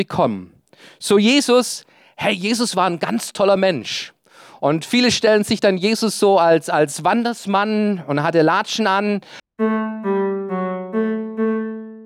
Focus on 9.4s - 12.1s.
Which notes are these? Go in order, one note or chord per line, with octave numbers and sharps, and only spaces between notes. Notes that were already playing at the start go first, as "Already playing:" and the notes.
A3
G3
F#3
A3
A3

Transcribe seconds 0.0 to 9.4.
bekommen. So Jesus, hey, Jesus war ein ganz toller Mensch. Und viele stellen sich dann Jesus so als, als Wandersmann und hatte Latschen an